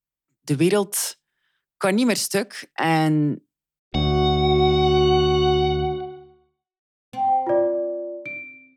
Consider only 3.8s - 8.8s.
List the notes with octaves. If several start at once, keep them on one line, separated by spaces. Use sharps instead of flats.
D2 F#4 F#5
C4
F4 D5
D7